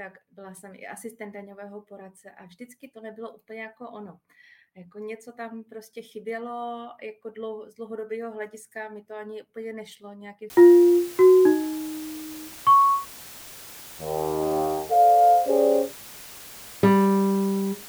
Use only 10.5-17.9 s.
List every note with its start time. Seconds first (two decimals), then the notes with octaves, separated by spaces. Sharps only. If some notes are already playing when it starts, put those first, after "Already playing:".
10.57 F4
11.19 F#4
11.45 D#4
12.67 C#6
14.00 D#2
14.91 A4 C5 D5 F5
15.47 C#4 G4 G#4 C5 D5
16.83 G3